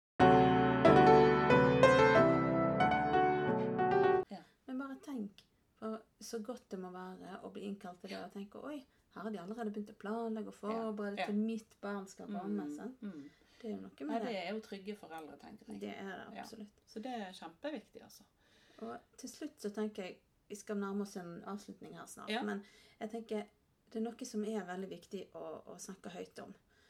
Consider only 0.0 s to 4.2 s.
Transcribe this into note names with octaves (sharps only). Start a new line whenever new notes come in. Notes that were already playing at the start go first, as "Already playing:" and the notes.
D2 C3 F#3 A3 F#4
D2 D3 G3 B3 E4
F#4
A4
D2 C3 F#3 B4
C5
A4
C2 C3 E3 G3 E5
D2 D3 A3 F#5
F#5
F#4
B2 F#3 A3
F#4
G4
F#4